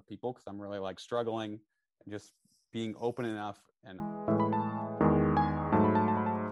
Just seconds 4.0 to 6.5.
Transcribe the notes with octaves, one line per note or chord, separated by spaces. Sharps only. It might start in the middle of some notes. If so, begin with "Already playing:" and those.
Already playing: E3 G#3
A2 E3 G#3 E5
B5
A5
E2 D#3 G#3
G#5
G#2 F#3 A3 A5
B5
A5
A5
B5
A5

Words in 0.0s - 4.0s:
people? Cause I'm really like struggling and just being open enough and